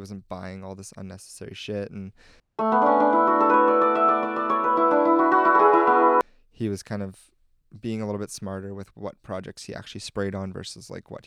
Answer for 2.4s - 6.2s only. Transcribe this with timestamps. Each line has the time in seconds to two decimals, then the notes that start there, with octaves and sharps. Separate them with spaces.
2.59 A3
2.72 B3
2.82 C#4 D4
3.00 D4
3.13 E4
3.27 F#4
3.40 A4
3.50 B4 C#5
3.68 D5
3.81 D5
3.95 E5
4.08 D5
4.23 D5
4.36 D5
4.50 C#5
4.64 B4
4.77 E4
4.91 D4
5.05 E4
5.19 F#4
5.32 F#4
5.45 E4
5.55 G#4 A4
5.73 E4
5.87 B3